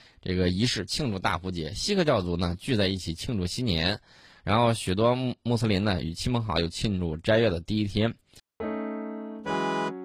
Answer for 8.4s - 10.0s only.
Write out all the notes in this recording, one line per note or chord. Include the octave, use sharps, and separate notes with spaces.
A3 C#4 D#4
E3 F#3 G#3 C#4 B4